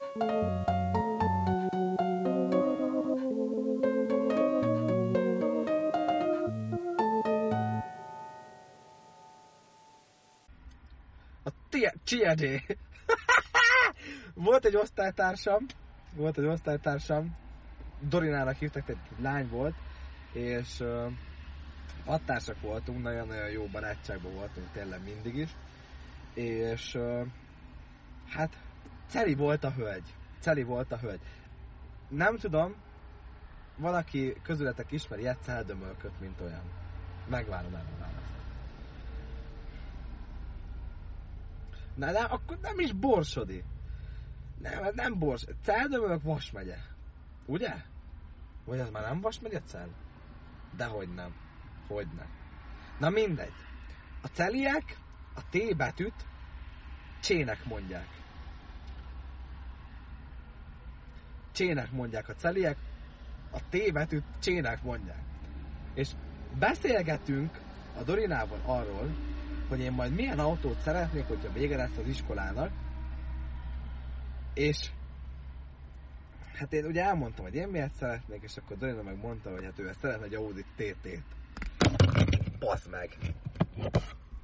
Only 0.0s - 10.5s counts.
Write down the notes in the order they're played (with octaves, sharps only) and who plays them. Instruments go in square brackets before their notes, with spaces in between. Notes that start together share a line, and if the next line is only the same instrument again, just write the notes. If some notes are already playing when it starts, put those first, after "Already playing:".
Already playing: [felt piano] C#5
[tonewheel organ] A3
[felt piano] F5
D#5
[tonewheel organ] F#2
[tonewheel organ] F#2 [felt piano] F5
[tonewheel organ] A3 [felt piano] A#5
[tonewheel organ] F#2 [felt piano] A5
[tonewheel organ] F#3 [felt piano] F#5
[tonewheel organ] F#3 [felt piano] F#5
[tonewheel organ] F#3 [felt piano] F5
[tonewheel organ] C4 [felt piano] D#5
[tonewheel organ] D#4 [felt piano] C#5
[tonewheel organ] C4
C4
A3
C4
[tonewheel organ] A3 [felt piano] C5
[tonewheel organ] C4 [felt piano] C#5
[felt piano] D#5
[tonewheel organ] D#4 [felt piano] C#5
[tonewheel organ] A#2 [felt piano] C#5
[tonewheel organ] F#3 [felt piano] C#5
[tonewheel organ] A#3 [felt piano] C5
[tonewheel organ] D#4 [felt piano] C#5
[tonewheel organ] D#4 [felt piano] D#5
[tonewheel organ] D#4 [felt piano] F5
[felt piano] F5
[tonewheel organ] F4 [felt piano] D#5
[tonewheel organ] A2
F4
[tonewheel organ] A3 [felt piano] A5
[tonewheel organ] A3 [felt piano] D#5
[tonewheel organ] A2 [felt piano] F#5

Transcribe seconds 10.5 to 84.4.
A tiedé. volt egy osztálytársam, volt egy osztálytársam, Dorinának hívtak, egy lány volt, és uh, attársak voltunk, nagyon-nagyon jó barátságban voltunk tényleg mindig is, és hát Celi volt a hölgy. Celi volt a hölgy. Nem tudom, valaki közületek ismeri Jetsz mint olyan. Megvárom el a választ. Na, de akkor nem is borsodi. Nem, hát nem bors. Celdömölök Vas megye. Ugye? Vagy ez már nem Vas megyecel? Dehogy nem. Hogy nem. Na mindegy. A celiek a T betűt csének mondják. Csének mondják a celiek, a T betűt csének mondják. És beszélgetünk a Dorinával arról, hogy én majd milyen autót szeretnék, hogyha vége lesz az iskolának, és hát én ugye elmondtam, hogy én miért szeretnék, és akkor Dorina meg mondta, hogy hát ő ezt szeretne egy Audi TT-t. Basz meg!